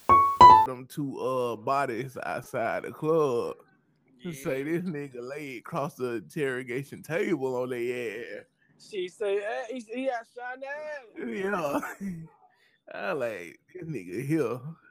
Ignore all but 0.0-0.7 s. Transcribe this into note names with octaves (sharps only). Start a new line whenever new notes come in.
C#6
B5
A5